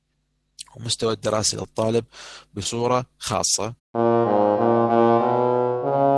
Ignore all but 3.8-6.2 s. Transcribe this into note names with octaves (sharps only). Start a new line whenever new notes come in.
A#2
G#2
A#2
A#2
B2
C#3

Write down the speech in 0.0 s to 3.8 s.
ومستوى الدراسي للطالب بصورة خاصة.